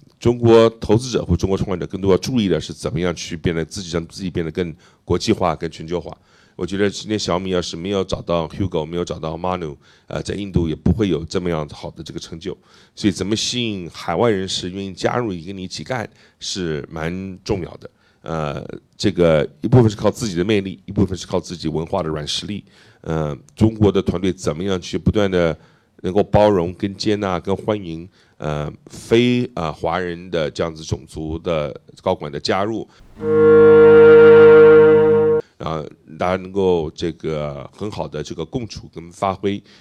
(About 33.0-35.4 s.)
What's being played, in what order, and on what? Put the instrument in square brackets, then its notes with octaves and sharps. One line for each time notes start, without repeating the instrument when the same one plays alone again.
[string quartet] G#2 D#3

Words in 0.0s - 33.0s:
中国投资者或中国创业者更多要注意的是，怎么样去变得自己让自己变得更国际化、更全球化。我觉得今天小米要是没有找到 Hugo，没有找到 Manu，呃，在印度也不会有这么样好的这个成就。所以，怎么吸引海外人士愿意加入跟你一起干，是蛮重要的。呃，这个一部分是靠自己的魅力，一部分是靠自己文化的软实力。呃，中国的团队怎么样去不断的能够包容、跟接纳、跟欢迎呃非啊、华人的这样子种族的高管的加入，